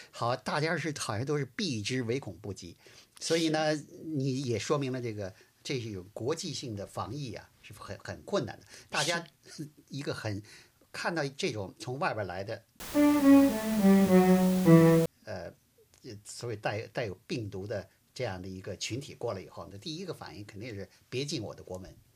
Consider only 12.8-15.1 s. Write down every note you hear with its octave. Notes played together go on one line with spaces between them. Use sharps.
D4
C#4
A3
G3
F#3
E3